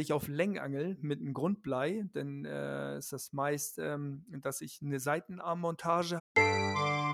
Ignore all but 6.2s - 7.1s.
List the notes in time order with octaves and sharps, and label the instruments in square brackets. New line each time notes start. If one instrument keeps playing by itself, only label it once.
[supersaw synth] G2 B6 D7 [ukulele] A4 [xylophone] C7
[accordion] D3 C6 [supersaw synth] D6